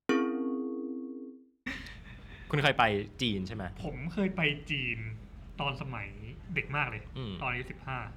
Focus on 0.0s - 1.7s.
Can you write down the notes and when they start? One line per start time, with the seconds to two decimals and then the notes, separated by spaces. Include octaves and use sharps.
0.09 C4 C#4 E4 G#4 A#4 C#6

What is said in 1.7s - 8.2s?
คุณเคยไปจีนใช่ไหมผมเคยไปจีนตอนสมัยเด็กมากเลยอืมตอนอายุสิบห้า